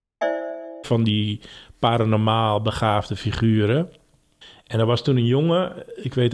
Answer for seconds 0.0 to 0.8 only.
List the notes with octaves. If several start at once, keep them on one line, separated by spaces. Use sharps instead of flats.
E4 C5 D5 E5 G#5